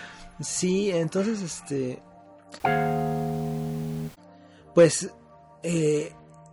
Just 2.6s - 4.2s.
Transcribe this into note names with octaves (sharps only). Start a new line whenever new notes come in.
D#2 C#3 G#4 C5 F5 F#5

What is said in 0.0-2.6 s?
Sí, entonces este,